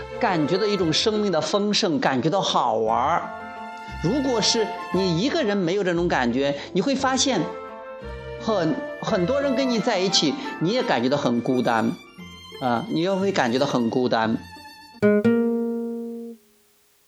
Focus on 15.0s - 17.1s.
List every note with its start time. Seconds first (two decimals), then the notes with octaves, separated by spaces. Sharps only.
15.02 G#3
15.24 A#3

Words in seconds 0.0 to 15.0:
感觉到一种生命的丰盛，感觉到好玩儿。如果是你一个人没有这种感觉，你会发现，很很多人跟你在一起，你也感觉到很孤单，啊，你也会感觉到很孤单。